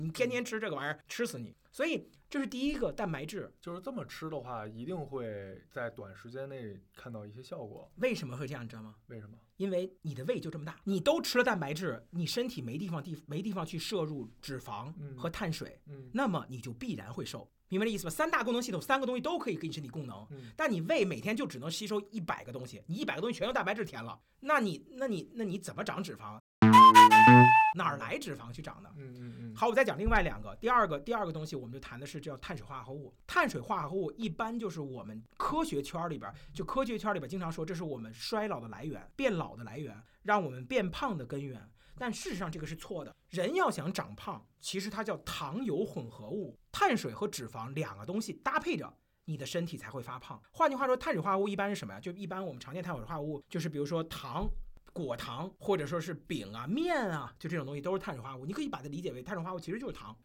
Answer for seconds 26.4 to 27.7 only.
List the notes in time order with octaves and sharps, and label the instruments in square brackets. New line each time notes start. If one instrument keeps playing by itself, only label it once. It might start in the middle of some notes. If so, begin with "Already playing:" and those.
[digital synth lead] A2
[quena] B5
C6
B5
A5
[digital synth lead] B2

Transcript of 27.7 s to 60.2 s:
哪儿来脂肪去长呢？嗯嗯嗯，好，我再讲另外两个。第二个，第二个东西，我们就谈的是叫碳水化合物。碳水化合物一般就是我们科学圈里边，就科学圈里边经常说，这是我们衰老的来源、变老的来源，让我们变胖的根源。但事实上这个是错的。人要想长胖，其实它叫糖油混合物，碳水和脂肪两个东西搭配着。你的身体才会发胖。换句话说，碳水化合物一般是什么呀？就一般我们常见碳水化合物就是比如说糖、果糖，或者说是饼啊、面啊，就这种东西都是碳水化合物。你可以把它理解为碳水化合物其实就是糖。